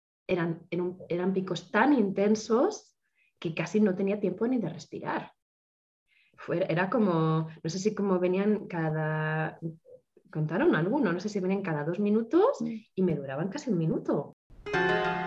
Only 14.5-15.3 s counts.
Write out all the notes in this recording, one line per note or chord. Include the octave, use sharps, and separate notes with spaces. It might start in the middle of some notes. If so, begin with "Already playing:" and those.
G#4
F3 F#4
G#3
F3